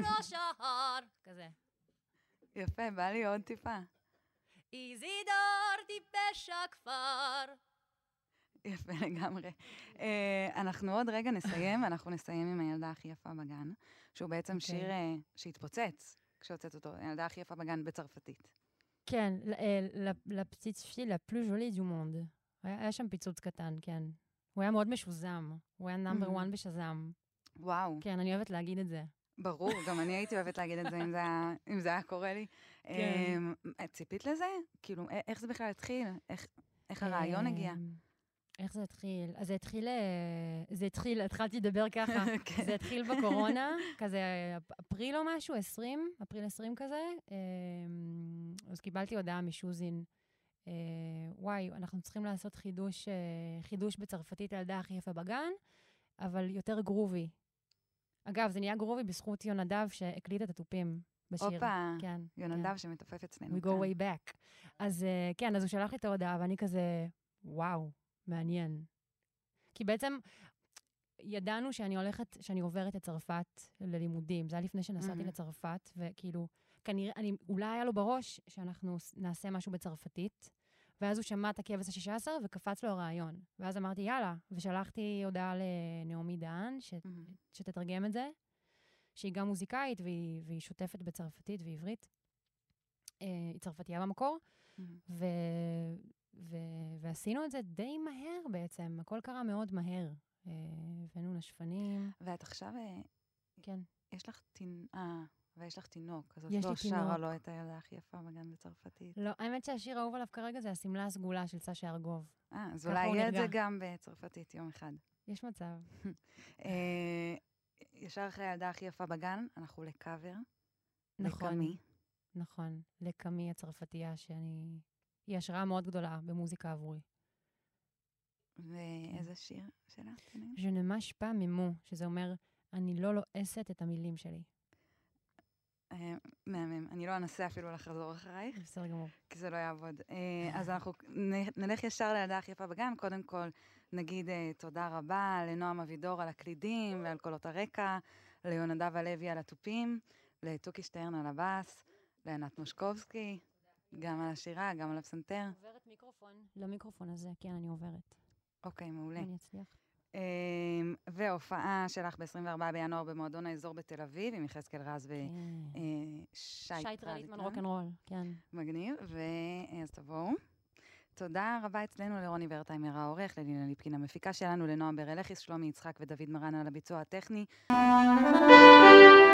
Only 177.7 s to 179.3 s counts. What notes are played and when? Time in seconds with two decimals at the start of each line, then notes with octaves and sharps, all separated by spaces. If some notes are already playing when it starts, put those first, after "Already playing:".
Already playing: B3
178.15 C4
178.24 D4
178.33 E4
178.41 D4
178.50 B4
178.83 G4
179.17 E4